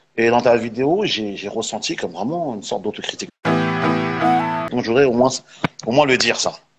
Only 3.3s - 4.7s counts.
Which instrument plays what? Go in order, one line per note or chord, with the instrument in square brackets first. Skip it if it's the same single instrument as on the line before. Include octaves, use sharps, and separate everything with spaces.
[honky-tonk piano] A2 E3 B3 E4 [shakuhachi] G4
[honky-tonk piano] A2 E3 B3 E4
[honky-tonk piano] A2 E3 B3 E4 [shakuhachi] F#5
[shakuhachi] A5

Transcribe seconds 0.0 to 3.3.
Et dans ta vidéo, j'ai ressenti comme vraiment une sorte d'autocritique.